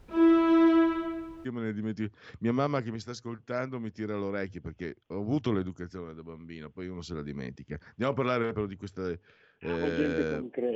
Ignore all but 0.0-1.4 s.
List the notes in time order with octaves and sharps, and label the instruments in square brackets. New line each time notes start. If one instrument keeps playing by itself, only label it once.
[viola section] E4